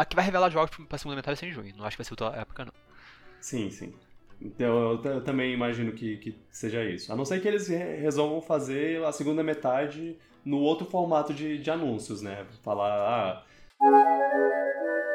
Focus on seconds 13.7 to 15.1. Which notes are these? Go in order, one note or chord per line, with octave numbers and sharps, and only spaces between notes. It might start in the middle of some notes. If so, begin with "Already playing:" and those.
C#4 G#4 B4 G#5
G#5
E5
C#5
C#4 G#4 B4 D5
E5
C#5
C#5
E4 B4 D5